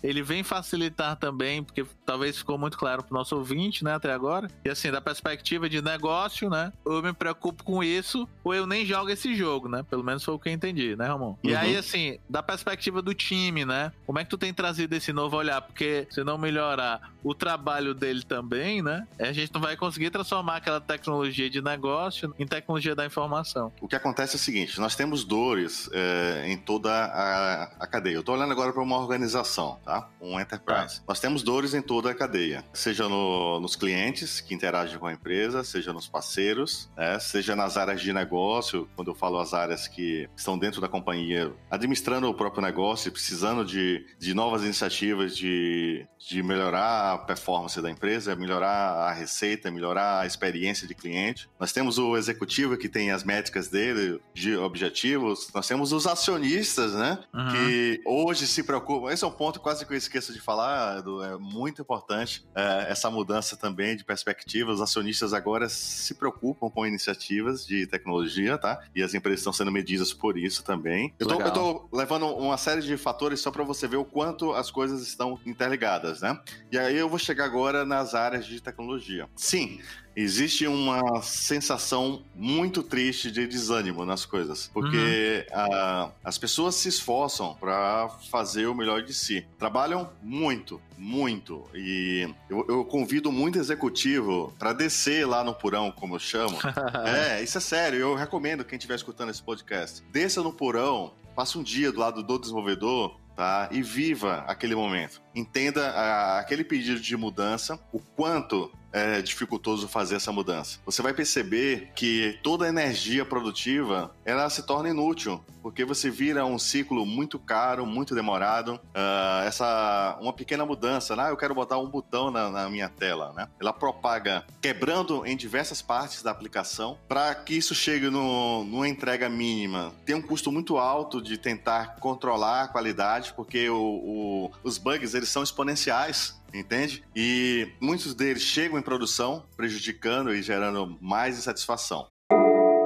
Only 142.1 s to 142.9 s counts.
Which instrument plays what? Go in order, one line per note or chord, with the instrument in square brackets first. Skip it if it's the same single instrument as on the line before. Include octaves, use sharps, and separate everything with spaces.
[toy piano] D4 F4 A4 E5 F#5